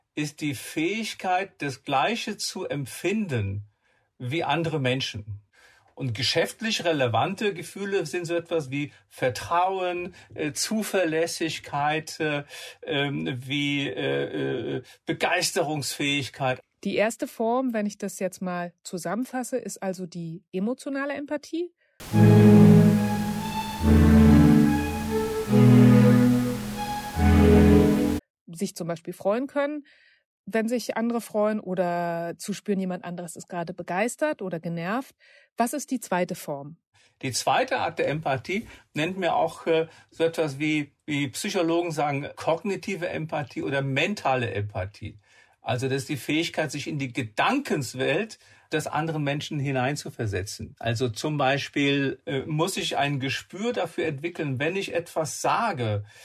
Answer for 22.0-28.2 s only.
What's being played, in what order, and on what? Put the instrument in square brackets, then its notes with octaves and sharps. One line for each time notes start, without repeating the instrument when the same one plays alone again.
[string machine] A2 E3 G#3 G#5
G#5
A5
E2 D3 A3
G#5
G#5
A4
B2 G#3 B3 G#4
B4
G#5
E2 D3 G#3 B3 F#5